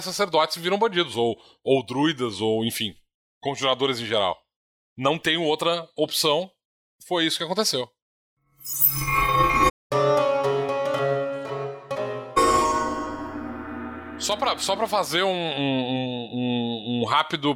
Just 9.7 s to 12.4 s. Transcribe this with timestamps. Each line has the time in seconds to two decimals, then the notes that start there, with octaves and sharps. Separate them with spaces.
9.92 C#3 F#3 A3 D4
10.17 C#4
10.44 C#3 F#3 A3 C#4
10.69 C#4
10.85 D4
10.94 C#3 F#3 A3 C#4
11.45 C#3 F#3 A3
11.91 C#4
11.96 B2 G#3 C4